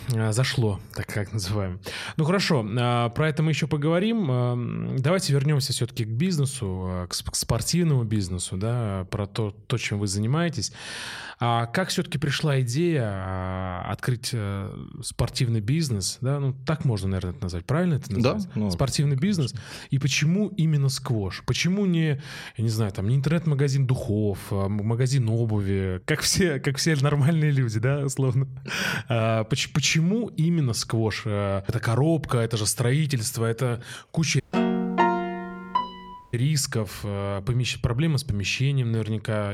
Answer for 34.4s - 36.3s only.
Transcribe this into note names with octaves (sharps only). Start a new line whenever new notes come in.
F#3 A#3 E5
F4 A#5
B5